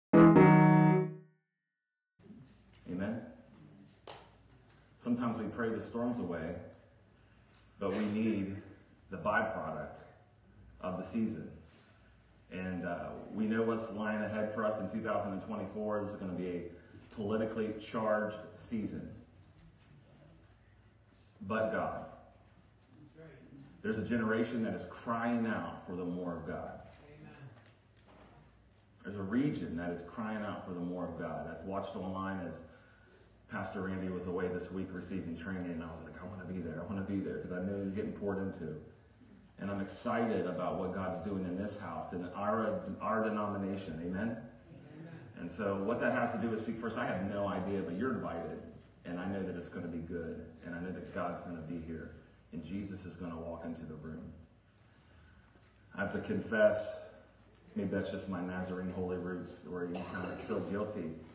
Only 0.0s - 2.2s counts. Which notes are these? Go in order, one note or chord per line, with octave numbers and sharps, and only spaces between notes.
E3 G#3
D#3 F#3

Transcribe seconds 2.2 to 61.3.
Amen? Sometimes we pray the storms away, but we need the byproduct of the season. And uh, we know what's lying ahead for us in 2024. This is going to be a politically charged season. But God. There's a generation that is crying out for the more of God. Amen. There's a region that is crying out for the more of God. That's watched online as Pastor Randy was away this week receiving training, and I was like, I want to be there. I want to be there because I know he's getting poured into. And I'm excited about what God's doing in this house, in our, our denomination. Amen? Amen. And so, what that has to do with Seek First, I have no idea, but you're invited. And I know that it's going to be good. And I know that God's going to be here and Jesus is going to walk into the room. I have to confess, maybe that's just my Nazarene holy roots, where you kind of feel guilty.